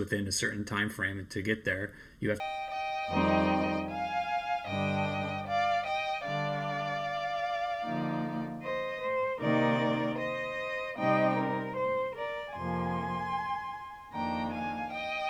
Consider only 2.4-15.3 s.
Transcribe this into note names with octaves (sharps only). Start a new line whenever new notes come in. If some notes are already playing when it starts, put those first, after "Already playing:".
Already playing: D#5 G5
D#5 G5
F2 D#3 G3 C4 D#4
F5 G#5
G2 D3 G3 D4 D#5 G5
D5 F5
D#5 G5
D3 G3 D4 D5 F5
D3 F3 A#3 D#4
C5 D#5
C5
C3 D#3 A#3 D#4 A#4 D5
C5 D#5
C3 G3 C4 D#4 D#5 G5
A#4
C5
A#4 D5
F2 C3 F3 A#3 G#5 C6
F2 D#3 A#3 D4 G5 A#5
F5 G#5
D#5 G5